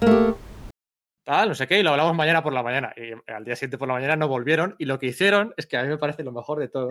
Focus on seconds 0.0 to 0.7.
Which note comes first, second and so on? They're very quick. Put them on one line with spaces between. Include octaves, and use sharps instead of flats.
A#3 A3 G4